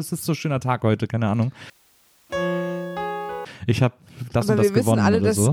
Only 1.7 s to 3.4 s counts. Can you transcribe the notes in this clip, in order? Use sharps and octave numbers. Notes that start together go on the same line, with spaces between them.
F3 C#5
G#4
B4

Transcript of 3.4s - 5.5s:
Ich habe das Aber und das wir wissen gewonnen alle, dass so.